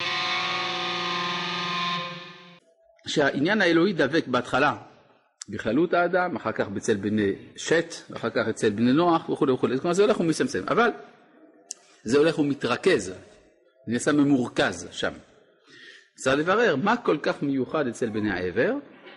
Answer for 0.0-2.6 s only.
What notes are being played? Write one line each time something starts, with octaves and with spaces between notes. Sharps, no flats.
F3 F#4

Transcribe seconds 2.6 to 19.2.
שהעניין האלוהי דבק בהתחלה בכללות האדם, אחר כך אצל בני שת, אחר כך אצל בני נוח וכולי וכולי, כלומר זה הולך ומסמסם, אבל זה הולך ומתרכז, נעשה ממורכז שם. צריך לברר מה כל כך מיוחד אצל בני העבר,